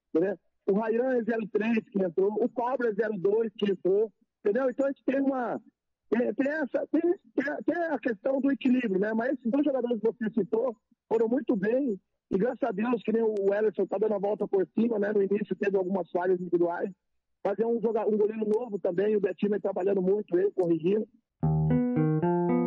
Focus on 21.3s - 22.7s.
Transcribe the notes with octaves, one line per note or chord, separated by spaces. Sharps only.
D#2
B3
D#3
F3
B3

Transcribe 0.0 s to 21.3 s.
Né? O Rayan é 0-3, que entrou. O Pablo é 0-2, que entrou. Entendeu? Então a gente tem uma. Tem, essa, tem, tem, a questão do equilíbrio, né? Mas esses dois jogadores que você citou foram muito bem. E graças a Deus, que nem o Ellison tá dando a volta por cima, né? No início teve algumas falhas individuais fazer um, jogador, um goleiro novo também, o Betinho vem trabalhando muito, ele corrigindo.